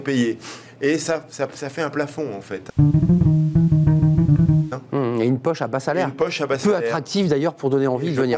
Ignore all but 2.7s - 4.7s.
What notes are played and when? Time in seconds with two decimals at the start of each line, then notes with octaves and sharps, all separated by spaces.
2.79 D3
2.94 D#3
3.02 E3
3.09 F3
3.21 E3
3.25 D#3
3.55 E3
3.72 D#3
3.87 D#3
4.02 D#3
4.18 E3
4.28 D3
4.39 E3
4.48 D#3